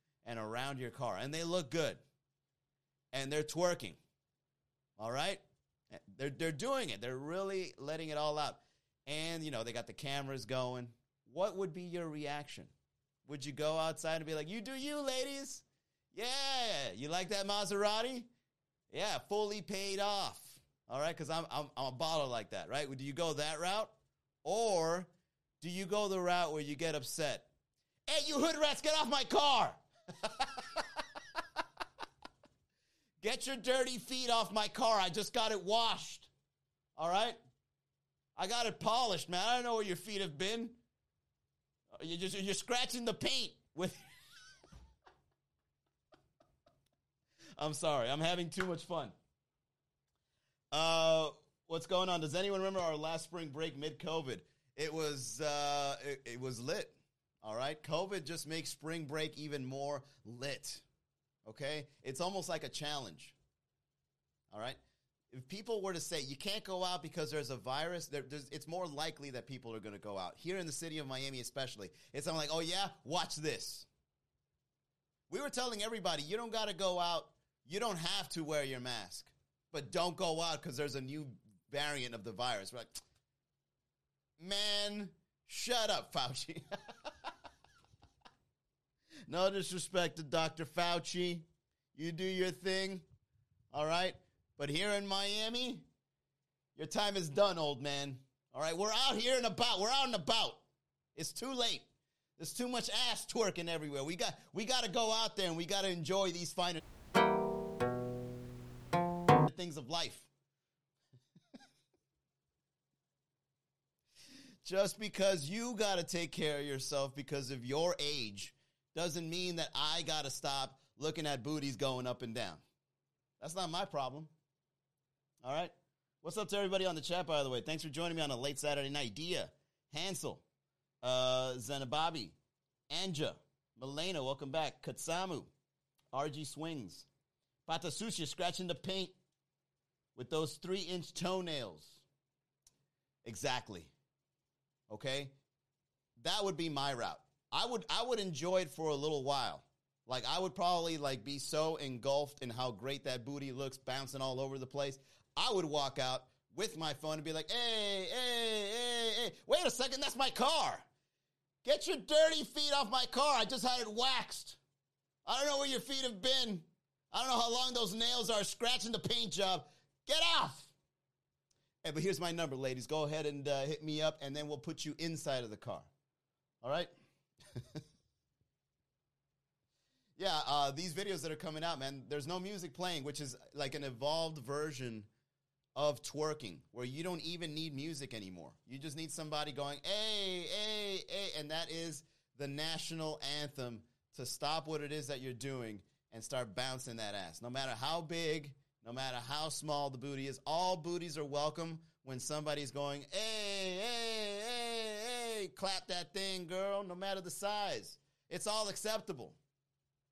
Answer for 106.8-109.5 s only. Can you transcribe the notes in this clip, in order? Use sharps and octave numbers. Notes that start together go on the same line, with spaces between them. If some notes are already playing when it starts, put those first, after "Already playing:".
E3 G3 A#3 E4 F#5 G5
B2
F3
D3 D#3 F#3 B3 C4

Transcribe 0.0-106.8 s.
and around your car, and they look good, and they're twerking. All right, they're they're doing it. They're really letting it all out, and you know they got the cameras going. What would be your reaction? Would you go outside and be like, "You do you, ladies"? Yeah, you like that Maserati? Yeah, fully paid off. All right, because I'm, I'm I'm a baller like that, right? Do you go that route, or do you go the route where you get upset? Hey, you hood rats, get off my car! get your dirty feet off my car. I just got it washed. All right, I got it polished, man. I don't know where your feet have been. Uh, you're just you're scratching the paint with. I'm sorry. I'm having too much fun. Uh, what's going on? Does anyone remember our last spring break mid COVID? It was uh, it, it was lit. All right, COVID just makes spring break even more lit. Okay, it's almost like a challenge. All right, if people were to say you can't go out because there's a virus, there, it's more likely that people are going to go out. Here in the city of Miami, especially, it's something like, oh yeah, watch this. We were telling everybody you don't got to go out. You don't have to wear your mask but don't go out because there's a new variant of the virus. We're like, man, shut up, Fauci. no disrespect to Dr. Fauci. You do your thing, all right? But here in Miami, your time is done, old man. All right, we're out here and about. We're out and about. It's too late. There's too much ass twerking everywhere. We got we got to go out there and we got to enjoy these finer